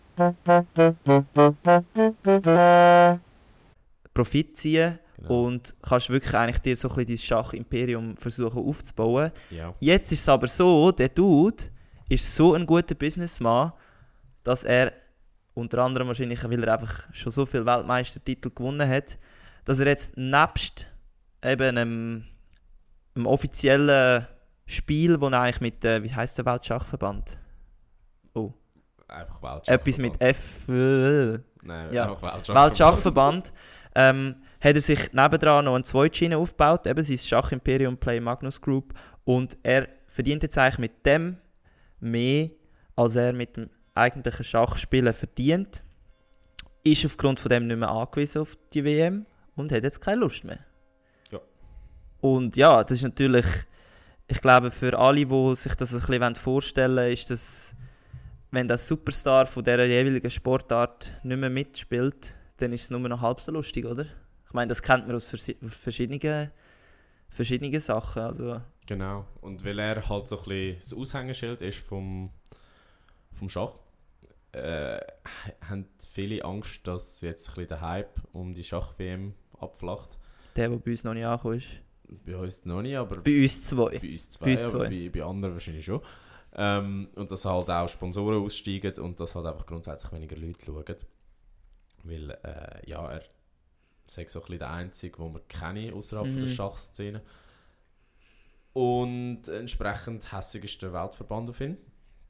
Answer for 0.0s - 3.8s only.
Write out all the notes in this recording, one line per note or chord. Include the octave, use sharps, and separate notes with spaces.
F3
F3
E3
C#3
D3
F3
A3
G3
E3
F3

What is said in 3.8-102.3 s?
Profit ziehen. Genau. und kannst wirklich eigentlich dir so ein bisschen dein Schachimperium versuchen aufzubauen. ja. Jetzt ist es aber so, der Dude ist so ein guter Businessman, dass er unter anderem wahrscheinlich, weil er einfach schon so viele Weltmeistertitel gewonnen hat, dass er jetzt nebst eben einem, einem offiziellen Spiel, wo er eigentlich mit, äh, wie heißt der Weltschachverband? Einfach Weltschach. Etwas mit F. äh, Nein, ja. einfach Weltschach. Weltschachverband. Ähm, hat er sich nebendran noch eine Zweitschiene aufgebaut, eben sein Schachimperium Play Magnus Group. Und er verdient jetzt eigentlich mit dem mehr, als er mit dem eigentlichen Schachspielen verdient. Ist aufgrund von dem nicht mehr angewiesen auf die WM und hat jetzt keine Lust mehr. Ja. Und ja, das ist natürlich, ich glaube, für alle, die sich das ein bisschen vorstellen wollen, ist das, wenn der Superstar von dieser jeweiligen Sportart nicht mehr mitspielt, dann ist es nur noch halb so lustig, oder? Ich meine, das kennt man aus versi- verschiedenen, verschiedenen Sachen. Also, Genau. Und weil er halt so ein bisschen das Aushängeschild ist vom, vom Schach, äh, haben viele Angst, dass jetzt ein bisschen der Hype um die Schach-WM abflacht. der, der bei uns noch nicht angekommen ist. Bei uns noch nicht, aber Bei uns zwei. bei uns zwei, Bei uns aber zwei. bei, bei anderen wahrscheinlich schon. Ähm, und dass halt auch Sponsoren aussteigen und dass halt einfach grundsätzlich weniger Leute schauen. Weil, äh, ja, er sagt so ein bisschen der Einzige, den wir kennen außerhalb von der Mhm. Schachszene. Und entsprechend hässig ist der Weltverband auf ihn.